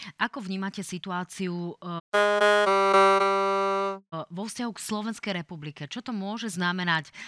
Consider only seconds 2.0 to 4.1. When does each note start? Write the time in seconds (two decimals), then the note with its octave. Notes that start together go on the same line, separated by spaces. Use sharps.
2.14 G#3
2.41 G#3
2.66 G3
2.93 G3
3.20 G3